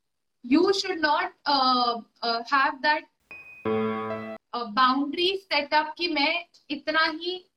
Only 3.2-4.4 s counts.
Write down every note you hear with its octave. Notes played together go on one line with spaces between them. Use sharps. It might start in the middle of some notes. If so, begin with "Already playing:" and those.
D#7
A2
E5